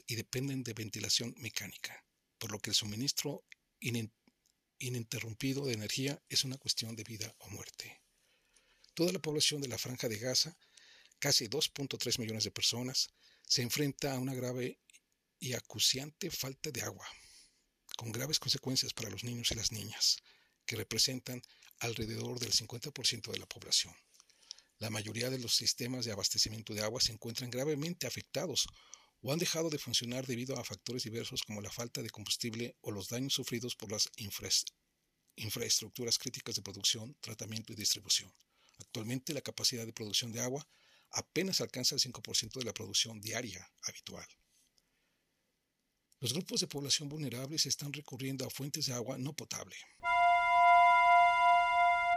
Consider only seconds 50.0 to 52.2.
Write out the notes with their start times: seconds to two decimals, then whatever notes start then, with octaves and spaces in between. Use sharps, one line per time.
50.04 F5 B5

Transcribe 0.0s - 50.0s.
y dependen de ventilación mecánica, por lo que el suministro ininterrumpido de energía es una cuestión de vida o muerte. Toda la población de la franja de Gaza casi 2.3 millones de personas, se enfrenta a una grave y acuciante falta de agua, con graves consecuencias para los niños y las niñas, que representan alrededor del 50% de la población. La mayoría de los sistemas de abastecimiento de agua se encuentran gravemente afectados o han dejado de funcionar debido a factores diversos como la falta de combustible o los daños sufridos por las infraestructuras críticas de producción, tratamiento y distribución. Actualmente la capacidad de producción de agua apenas alcanza el 5% de la producción diaria habitual. Los grupos de población vulnerables están recurriendo a fuentes de agua no potable,